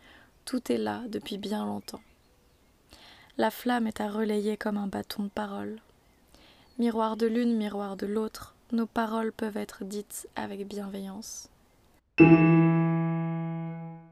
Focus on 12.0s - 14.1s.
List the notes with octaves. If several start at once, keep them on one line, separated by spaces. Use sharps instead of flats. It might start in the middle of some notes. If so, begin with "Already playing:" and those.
E3 E7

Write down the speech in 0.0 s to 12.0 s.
tout est là depuis bien longtemps. La flamme est à relayer comme un bâton de parole. Miroir de l'une, miroir de l'autre, nos paroles peuvent être dites avec bienveillance.